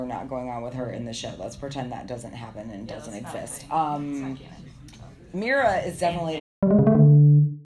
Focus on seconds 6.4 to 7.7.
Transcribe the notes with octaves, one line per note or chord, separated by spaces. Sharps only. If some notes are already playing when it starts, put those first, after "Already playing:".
G3
G#3
C#3
A3
D3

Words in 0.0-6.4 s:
not going on with her in the show. Let's pretend that doesn't happen and Yeah, doesn't exist. Um, It's not canon. Meera is definitely